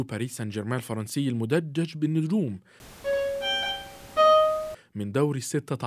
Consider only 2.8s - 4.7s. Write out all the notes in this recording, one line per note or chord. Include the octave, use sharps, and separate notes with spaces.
C#5
G5
D#5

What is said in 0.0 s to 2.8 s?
باريس سان جيرمان الفرنسي المدجج بالنجوم